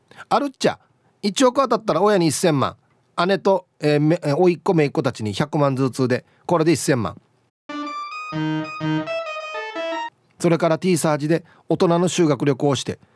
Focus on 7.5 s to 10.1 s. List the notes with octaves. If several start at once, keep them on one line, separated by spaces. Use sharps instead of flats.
D4
D6
D#6
D#3
D#6
D#3
E5
D#5
D#5
A4
E4
A#5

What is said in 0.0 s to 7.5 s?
あるっちゃ。1億当たったら親に1000万。姉と、えー、甥っ子姪っ子たちに100万ずつでこれで1000万。